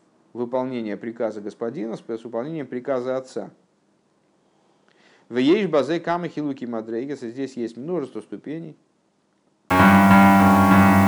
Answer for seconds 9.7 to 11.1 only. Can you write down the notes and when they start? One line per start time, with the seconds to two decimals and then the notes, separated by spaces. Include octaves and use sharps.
9.71 F#2
9.79 G2
10.10 G2
10.40 F#2
10.71 G2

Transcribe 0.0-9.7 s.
выполнение приказа господина с выполнением приказа отца. В ейш базе камы хилуки здесь есть множество ступеней,